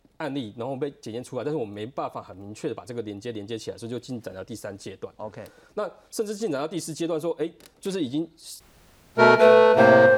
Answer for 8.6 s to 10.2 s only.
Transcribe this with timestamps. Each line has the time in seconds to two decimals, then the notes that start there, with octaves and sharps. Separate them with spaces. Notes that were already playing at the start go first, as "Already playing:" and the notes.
9.18 B2 A3 A#4
9.40 A3 B4
9.77 A2 C3 A#3 C5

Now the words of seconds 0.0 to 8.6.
案例，然后被检验出来，但是我们没办法很明确的把这个连接连接起来，所以就进展到第三阶段。OK，那甚至进展到第四阶段，说，哎，就是已经